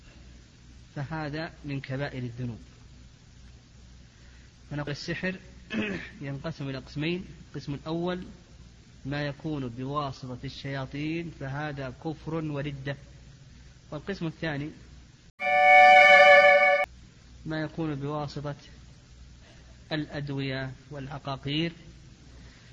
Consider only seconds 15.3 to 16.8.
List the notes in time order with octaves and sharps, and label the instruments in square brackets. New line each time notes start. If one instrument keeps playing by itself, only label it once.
[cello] D5 F#5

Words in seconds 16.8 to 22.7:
ما يكون بواسطة الأدوية والعقاقير.